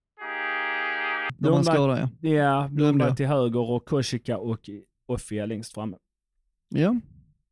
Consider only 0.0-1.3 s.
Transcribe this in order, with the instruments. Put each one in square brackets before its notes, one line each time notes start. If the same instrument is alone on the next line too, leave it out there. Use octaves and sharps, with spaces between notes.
[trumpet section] A#3 D#4 G4 G#4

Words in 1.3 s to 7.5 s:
De Blomberg- skadade ja. Ja, Blomberg till höger och Koshika och Offia längst framme. Ja,